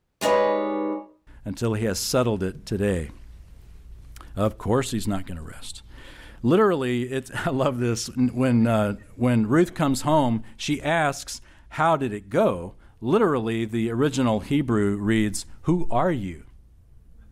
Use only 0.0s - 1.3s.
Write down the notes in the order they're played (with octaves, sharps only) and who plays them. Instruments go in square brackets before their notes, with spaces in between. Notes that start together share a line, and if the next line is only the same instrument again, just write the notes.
[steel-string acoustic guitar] G3 G#3 D#4 B4 C#5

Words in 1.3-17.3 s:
until he has settled it today. Of course, he's not going to rest. Literally, it's, I love this. When, uh, when Ruth comes home, she asks, How did it go? Literally, the original Hebrew reads, Who are you?